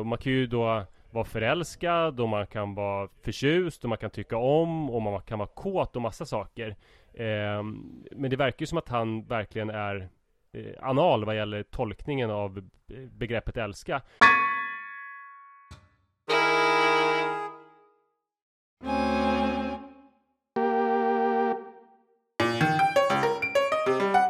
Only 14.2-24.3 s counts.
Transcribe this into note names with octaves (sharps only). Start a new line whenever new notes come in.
C#6 G#6 A6 B6 D#7
D#3 E4 G#4 A#4
D2 C4 C#4 G#5
A#3 G4
A#2
D#3
G5
C#5
C#2
A#4
D7
C#5
D#5
C3
G3
F#5